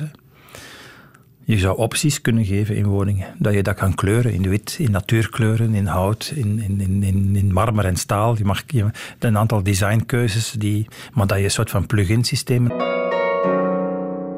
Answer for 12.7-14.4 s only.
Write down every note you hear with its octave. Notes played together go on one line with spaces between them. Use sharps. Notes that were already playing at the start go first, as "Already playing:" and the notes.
Already playing: F#2 F3 B3 B4 D#5
C#5 F5
A#4 C#5
F2 D#3 F#3 C#4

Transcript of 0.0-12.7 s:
hè. Je zou opties kunnen geven in woningen. Dat je dat kan kleuren in wit, in natuurkleuren, in hout, in, in, in, in marmer en staal. Je mag je, een aantal designkeuzes, die, maar dat je een soort van plug-in systemen